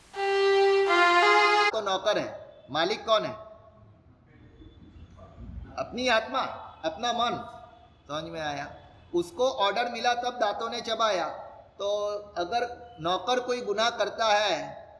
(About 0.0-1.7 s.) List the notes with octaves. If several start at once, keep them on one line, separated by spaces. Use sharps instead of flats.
G4
F4
G#4